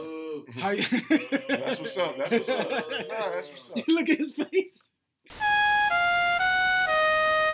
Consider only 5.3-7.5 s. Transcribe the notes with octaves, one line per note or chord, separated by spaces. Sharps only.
G#5
F5
F#5
D#5